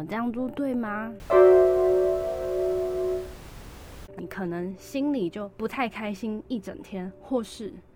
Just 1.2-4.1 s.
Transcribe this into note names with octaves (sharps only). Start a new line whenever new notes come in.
F#4 A#4 C5 D5 E5